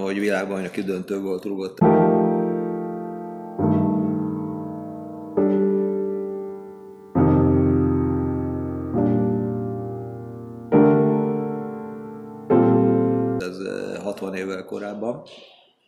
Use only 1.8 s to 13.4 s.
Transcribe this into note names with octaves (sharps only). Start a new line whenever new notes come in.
F3 A3 D#4 G4 A#4
G2 D#3 A3
G3 D4 A4
F2 C3 D#3
A#2 G3 D4
D3 A3 D4 G4 A#4
A#2 G3 C4 F4 A4